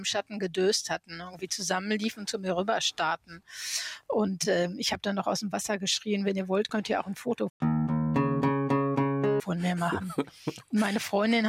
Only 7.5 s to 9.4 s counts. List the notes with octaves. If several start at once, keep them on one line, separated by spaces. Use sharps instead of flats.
D#2
D#2
C#3
C#3
C#3
C#3
G#3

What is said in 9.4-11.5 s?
von mir machen. Und meine Freundin